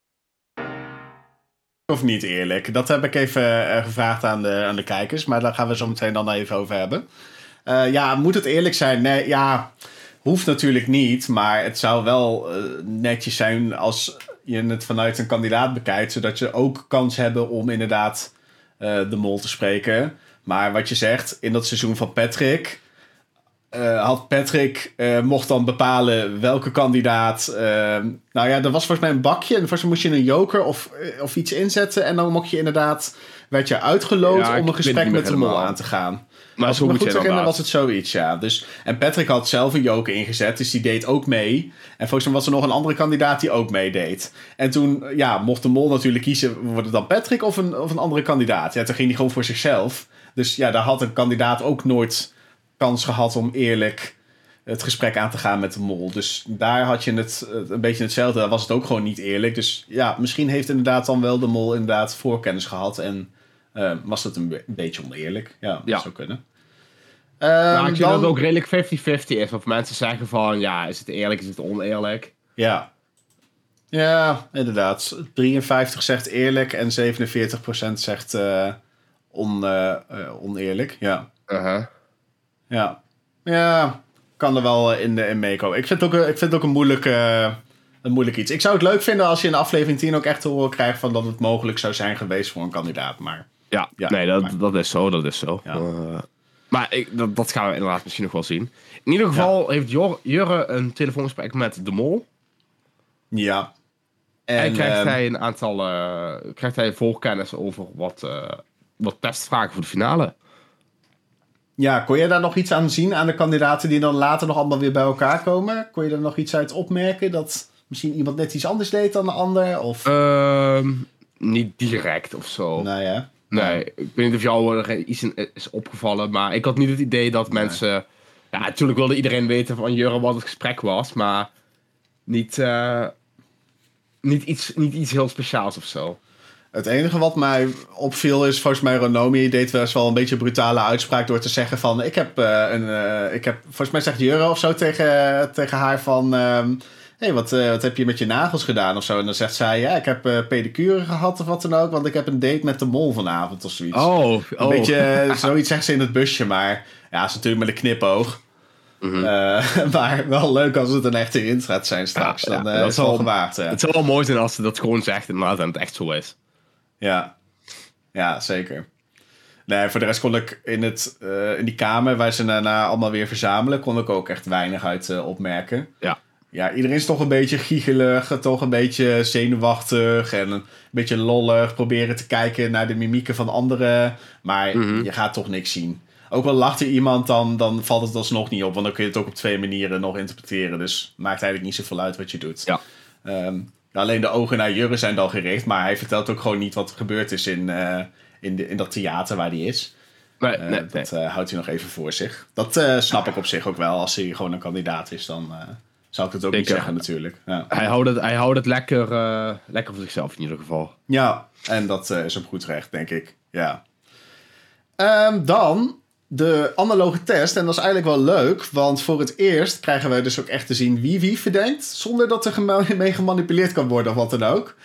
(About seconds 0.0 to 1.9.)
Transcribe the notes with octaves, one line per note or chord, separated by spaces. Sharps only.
C#2 C3 D#3 A#3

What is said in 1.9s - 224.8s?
of niet eerlijk. Dat heb ik even eh, gevraagd aan de, aan de kijkers, maar daar gaan we zo meteen dan even over hebben. Eh, ja, moet het eerlijk zijn? Nee, ja, hoeft natuurlijk niet, maar het zou wel eh, netjes zijn als je het vanuit een kandidaat bekijkt, zodat je ook kans hebben om inderdaad eh, de mol te spreken. Maar wat je zegt, in dat seizoen van Patrick eh, had Patrick eh, mocht dan bepalen welke kandidaat. nou ja, er was volgens mij een bakje. En volgens mij moest je een joker of, of iets inzetten. En dan mocht je inderdaad. werd je uitgeloot Ja, om een gesprek met de mol aan te gaan. Maar zo goed herinner, was het zoiets, ja. Dus, en Patrick had zelf een joker ingezet, dus die deed ook mee. En volgens mij was er nog een andere kandidaat die ook meedeed. En toen ja, mocht de mol natuurlijk kiezen, wordt het dan Patrick of een, of een andere kandidaat? Ja, toen ging hij gewoon voor zichzelf. Dus ja, daar had een kandidaat ook nooit kans gehad om eerlijk het gesprek aan te gaan met de mol. Dus daar had je het een beetje hetzelfde. Daar was het ook gewoon niet eerlijk. Dus ja, misschien heeft inderdaad dan wel de mol inderdaad voorkennis gehad. En eh, was het een, be- een beetje oneerlijk. Ja, dat Ja. zou kunnen. Ja, Ehm, ik zie dan- dat het ook redelijk 50-50 is. Of mensen zeggen van, ja, is het eerlijk, is het oneerlijk? Ja. Ja, inderdaad. 53 zegt eerlijk en 47% zegt eh, on, eh, eh, oneerlijk. Ja. Uh-huh. Ja. Ja, kan er wel in, in meekomen. Ik vind het ook, een- ik vind het ook een, moeilijk, eh, een moeilijk iets. Ik zou het leuk vinden als je in aflevering 10 ook echt te horen krijgt van dat het mogelijk zou zijn geweest voor een kandidaat. Maar Ja, Ja, nee, dat, maar- dat is zo, dat is zo. Ja. Maar ik, dat, dat gaan we inderdaad misschien nog wel zien. In ieder geval heeft Jor, Jurre een telefoongesprek met de mol. ja. En, En, krijgt ehm, hij een aantal eh, krijgt hij voorkennis over wat, eh, wat testvragen voor de finale. ja, kon je daar nog iets aan zien aan de kandidaten die dan later nog allemaal weer bij elkaar komen? Kon je er nog iets uit opmerken dat misschien iemand net iets anders deed dan de ander? Of... Ehm, niet direct of zo. nou ja. Nee, ik weet niet of jou er iets in is opgevallen, maar ik had niet het idee dat mensen... Ja, natuurlijk wilde iedereen weten van Jurre wat het gesprek was, maar niet, eh, niet, iets, niet iets heel speciaals of zo. Het enige wat mij opviel is, volgens mij Renomi deed wel eens wel een beetje een brutale uitspraak door te zeggen van, ik heb uh, een, uh, ik heb, volgens mij zegt Jurre of zo tegen, tegen haar van, um, hey, wat, uh, wat heb je met je nagels gedaan of zo? En dan zegt zij, ja, ik heb pedicure gehad of wat dan ook, want ik heb een date met de mol vanavond of zoiets. Oh, oh. Een beetje, zoiets zegt ze in het busje, maar ja, is natuurlijk met een knipoog. Mm -hmm. maar wel leuk als het een echte hint gaat zijn straks. Ja, dan ja, dat is wel gewaagd. Ja. Het zou wel mooi zijn als ze dat gewoon zegt inderdaad en het echt zo is. Ja, ja zeker. Nee, voor de rest kon ik in, het, uh, in die kamer waar ze daarna allemaal weer verzamelen, kon ik ook echt weinig uit uh, opmerken. Ja. Ja, iedereen is toch een beetje giegelig, toch een beetje zenuwachtig en een beetje lollig. Proberen te kijken naar de mimieken van anderen, maar mm -hmm. je gaat toch niks zien. Ook al lacht er iemand, dan, dan valt het alsnog niet op, want dan kun je het ook op twee manieren nog interpreteren. Dus maakt eigenlijk niet zoveel uit wat je doet. Ja. Um, Alleen de ogen naar Jurre zijn dan gericht, maar hij vertelt ook gewoon niet wat er gebeurd is in, uh, in, de, in dat theater waar hij is. Nee, nee, uh, dat uh, houdt hij nog even voor zich. Dat snap ik op zich ook wel. Als hij gewoon een kandidaat is, dan zou ik het ook niet zeggen natuurlijk. Ja. Hij houdt het, hij houdt het lekker, lekker voor zichzelf in ieder geval. Ja, en dat is op goed recht, denk ik. Ja. Um, dan de analoge test. En dat is eigenlijk wel leuk, want voor het eerst krijgen wij dus ook echt te zien wie wie verdenkt. Zonder dat er mee gemanipuleerd kan worden of wat dan ook.